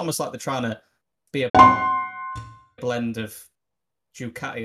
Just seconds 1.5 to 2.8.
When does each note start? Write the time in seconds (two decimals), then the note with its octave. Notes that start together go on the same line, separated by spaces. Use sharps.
1.55 F#5 C6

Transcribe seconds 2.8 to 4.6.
blend of Ducati